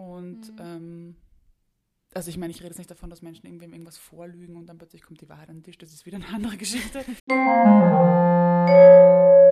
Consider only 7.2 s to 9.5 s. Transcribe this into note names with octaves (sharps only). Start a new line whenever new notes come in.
C4 C5
A#3
G#3
F3
D#3
F3
C#5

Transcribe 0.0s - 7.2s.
Und mhm. ähm, also ich meine, ich rede jetzt nicht davon, dass Menschen irgendwem irgendwas vorlügen und dann plötzlich kommt die Wahrheit an den Tisch. Das ist wieder eine andere Geschichte.